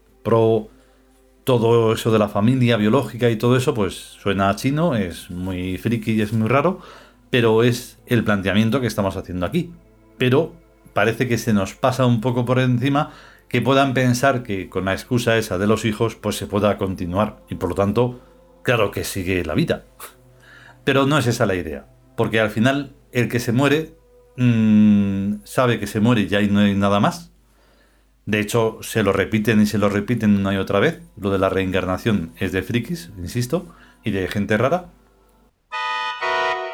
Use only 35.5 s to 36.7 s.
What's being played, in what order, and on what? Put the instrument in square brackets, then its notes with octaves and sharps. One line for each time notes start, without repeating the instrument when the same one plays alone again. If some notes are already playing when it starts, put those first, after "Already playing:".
[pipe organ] B4 D#5 A5
F#4 A#4 B4 D#5 E5 C#6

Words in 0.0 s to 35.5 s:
pro todo eso de la familia biológica y todo eso, pues suena a chino, es muy friki y es muy raro, pero es el planteamiento que estamos haciendo aquí. Pero parece que se nos pasa un poco por encima que puedan pensar que con la excusa esa de los hijos, pues se pueda continuar. Y por lo tanto, claro que sigue la vida. Pero no es esa la idea. Porque al final, el que se muere mmm, sabe que se muere y ya no hay nada más. De hecho, se lo repiten y se lo repiten una y otra vez. Lo de la reencarnación es de frikis, insisto, y de gente rara.